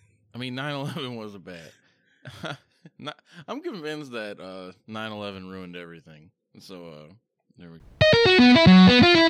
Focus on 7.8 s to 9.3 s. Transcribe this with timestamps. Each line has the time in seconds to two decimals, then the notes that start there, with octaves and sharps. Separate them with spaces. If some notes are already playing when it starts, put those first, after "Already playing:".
8.02 D#5
8.13 A#4
8.26 F#4
8.39 B3
8.55 E4
8.67 F#3
8.88 B3
9.03 F4
9.15 E4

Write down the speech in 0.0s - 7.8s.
I mean 9-11 was a bad. Not, I'm convinced that uh 9-11 ruined everything. So uh there we